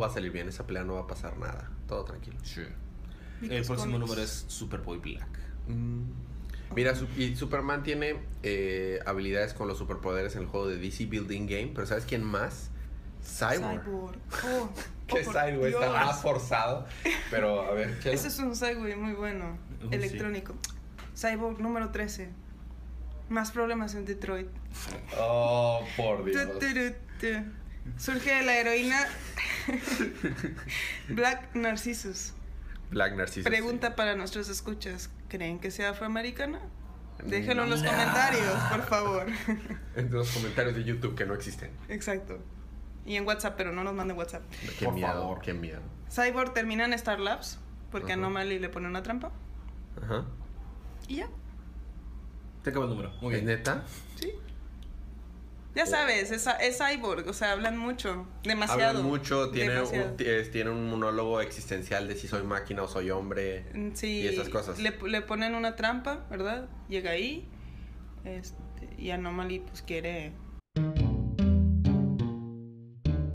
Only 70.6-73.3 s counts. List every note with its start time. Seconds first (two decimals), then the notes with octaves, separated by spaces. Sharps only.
70.76 D#3
70.96 B1 F#2 A2
71.39 E2 G3
71.85 F#2 C#3 G3
72.19 A#2
73.05 D#2 D3